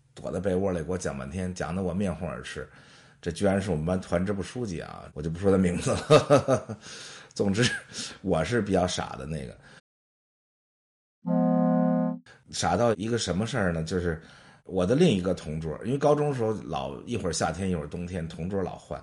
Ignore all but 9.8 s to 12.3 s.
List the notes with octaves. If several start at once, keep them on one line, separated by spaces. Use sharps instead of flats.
F3 G#3 B3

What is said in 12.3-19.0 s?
傻到一个什么事儿呢？就是我的另一个同桌，因为高中时候老一会儿夏天一会儿冬天，同桌老换，